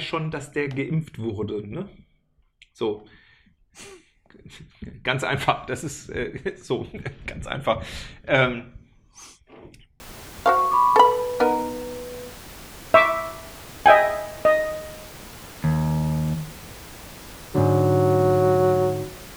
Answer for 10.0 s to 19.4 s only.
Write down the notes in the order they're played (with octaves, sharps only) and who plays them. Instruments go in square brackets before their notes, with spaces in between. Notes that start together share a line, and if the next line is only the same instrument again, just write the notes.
[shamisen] F#4 C5 F5 [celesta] C#6
[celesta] B5 C#6 D6
[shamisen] A4 B5 [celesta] B4
[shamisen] B3 D#4 A#4
[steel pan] E5 C#6 D6
D#5 E5 G5 G#5
D#5
[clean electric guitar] D#2
[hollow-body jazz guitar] G#2 D3 [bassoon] F#3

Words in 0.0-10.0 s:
schon, dass der geimpft wurde, ne? So. Ganz einfach. Das ist äh, so, ganz einfach. Ähm,